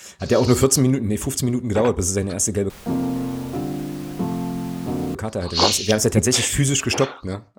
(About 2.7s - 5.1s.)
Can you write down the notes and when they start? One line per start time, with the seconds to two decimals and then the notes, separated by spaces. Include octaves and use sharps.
2.86 F1 F2 C3 F3 A#3
3.53 D3 G3 C4 F4
4.19 C3 F3 A3
4.86 F2 D3 F#3 A#3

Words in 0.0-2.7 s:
Hat ja auch nur 14 Minuten, nee, 15 Minuten gedauert, bis er seine erste gelbe